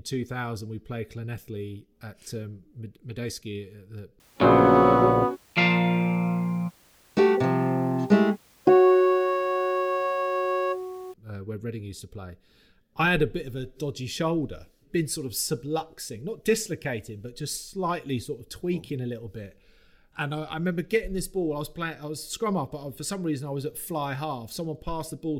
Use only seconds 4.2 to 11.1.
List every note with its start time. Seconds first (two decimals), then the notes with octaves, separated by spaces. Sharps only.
4.41 A#1 C#3 F#3 B3 C#4 F#4 C5
5.57 A#2 F3 F5
7.17 A3 F#4 G4
7.40 C3 F3
8.10 G#3 A3 E4 G4
8.67 F#4 C#5